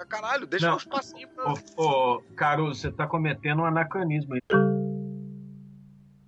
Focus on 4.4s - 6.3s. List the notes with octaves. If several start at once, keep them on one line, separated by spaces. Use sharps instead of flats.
C#3 G3 G4 A4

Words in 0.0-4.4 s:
Caralho, deixa Não. um espacinho pra. Ô, ô, Você tá cometendo um anacronismo aí.